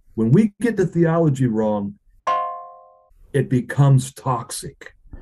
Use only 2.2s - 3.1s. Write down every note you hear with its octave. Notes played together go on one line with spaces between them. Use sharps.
C5 D#5 F5 F#5 C6 C#6